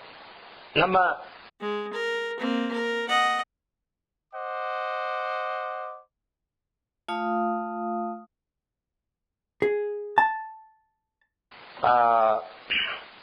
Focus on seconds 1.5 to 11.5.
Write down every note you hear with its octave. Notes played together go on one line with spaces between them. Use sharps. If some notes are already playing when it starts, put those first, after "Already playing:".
G#3
A#4
A#3 C4
A#4
D#5 F#5
C5 D#5 F#5 D6
A3 F4 F5 D#6
G#4
A5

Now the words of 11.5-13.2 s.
啊，